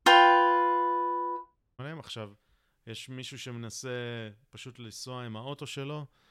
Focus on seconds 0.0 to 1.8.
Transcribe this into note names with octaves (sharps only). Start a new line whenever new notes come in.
F4 B4 G5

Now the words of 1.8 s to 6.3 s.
עליהם. עכשיו, יש מישהו שמנסה פשוט לנסוע עם האוטו שלו,